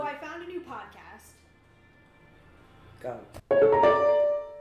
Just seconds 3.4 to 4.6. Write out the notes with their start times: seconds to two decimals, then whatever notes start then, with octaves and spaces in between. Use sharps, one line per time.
3.51 C#5
3.62 A4
3.72 A#5
3.83 D5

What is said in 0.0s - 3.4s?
I found a new podcast go.